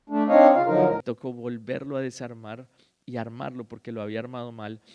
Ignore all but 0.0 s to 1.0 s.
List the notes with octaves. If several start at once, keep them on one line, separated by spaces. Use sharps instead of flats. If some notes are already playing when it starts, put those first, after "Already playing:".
A3 D4
C4 D4 D#4 C#5 D#5 F5
C#3 F4 F5
D3 F3 F#3 D#4 A#4
D2 A2 A#4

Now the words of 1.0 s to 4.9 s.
tocó volverlo a desarmar y armarlo porque lo había armado mal.